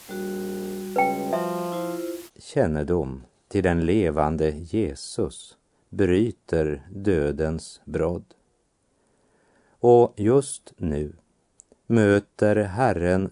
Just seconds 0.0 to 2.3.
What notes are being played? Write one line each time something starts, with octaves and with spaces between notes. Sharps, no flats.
A#1 G3 F#4
C#2 B4 G5
F3 E5
E4 F4 C5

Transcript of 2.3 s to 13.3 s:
kännedom till den levande Jesus bryter dödens brodd. Och just nu möter Herren